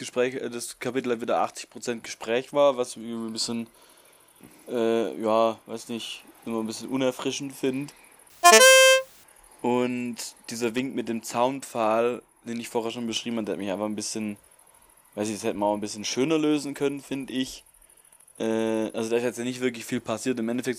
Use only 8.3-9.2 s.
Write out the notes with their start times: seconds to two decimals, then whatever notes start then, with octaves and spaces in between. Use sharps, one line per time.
8.44 F4
8.52 A3
8.59 C5